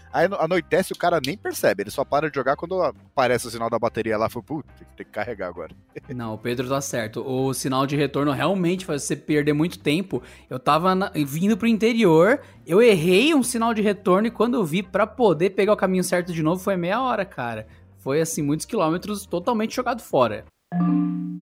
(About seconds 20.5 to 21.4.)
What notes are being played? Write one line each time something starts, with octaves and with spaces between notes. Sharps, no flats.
F3
D4
C4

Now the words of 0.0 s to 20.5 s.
aí anoitece o cara nem percebe, ele só para de jogar quando aparece o sinal da bateria lá, foi, putz, tem que carregar agora. Não, o Pedro tá certo. O sinal de retorno realmente faz você perder muito tempo. Eu tava na, vindo pro interior, eu errei um sinal de retorno e quando eu vi para poder pegar o caminho certo de novo foi meia hora, cara. Foi assim, muitos quilômetros totalmente jogado fora.